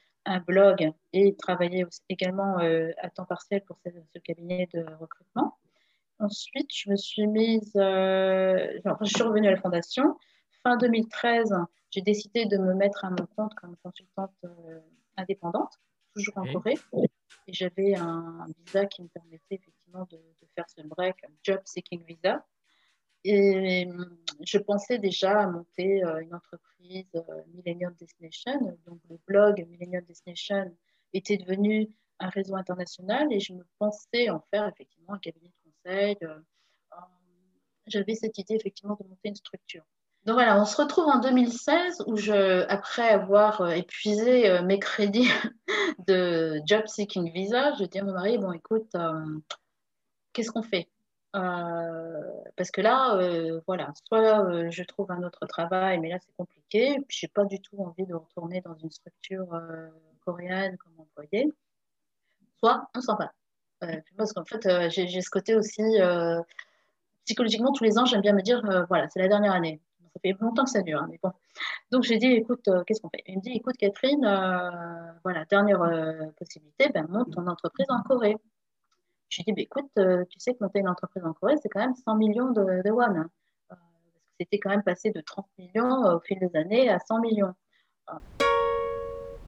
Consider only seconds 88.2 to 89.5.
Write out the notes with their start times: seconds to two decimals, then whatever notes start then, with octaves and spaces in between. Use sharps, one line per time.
88.40 A#4 C#5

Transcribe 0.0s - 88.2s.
un blog et travailler également à temps partiel pour ce cabinet de recrutement. Ensuite, je me suis mise, euh, je suis revenue à la fondation. Fin 2013, j'ai décidé de me mettre à mon compte comme consultante euh, indépendante, toujours en Corée. Et j'avais un, visa qui me permettait effectivement de, faire ce break, un job seeking visa. Et je pensais déjà à monter euh, une entreprise Millennium Destination. Donc le blog Millennium Destination était devenu un réseau international et je me pensais en faire effectivement un cabinet de euh, euh, j'avais cette idée effectivement de monter une structure. Donc voilà, on se retrouve en 2016 où je, après avoir euh, épuisé mes crédits de Job Seeking Visa, je dis à mon mari, bon écoute, qu'est-ce qu'on fait? Parce que là, voilà, soit je trouve un autre travail, mais là c'est compliqué, puis je n'ai pas du tout envie de retourner dans une structure coréenne comme employé, soit on s'en va. Parce qu'en fait, euh, j'ai ce côté aussi, euh, psychologiquement, tous les ans, j'aime bien me dire, euh, voilà, c'est la dernière année. Ça fait longtemps que ça dure, hein, mais bon. Donc, j'ai dit, écoute, qu'est-ce qu'on fait? Il me dit, écoute, Catherine, voilà, dernière possibilité, ben, monte ton entreprise en Corée. Je lui ai dit, ben, écoute, tu sais que monter une entreprise en Corée, c'est quand même 100 millions de, de won. Hein. c'était quand même passé de 30 millions au fil des années à 100 millions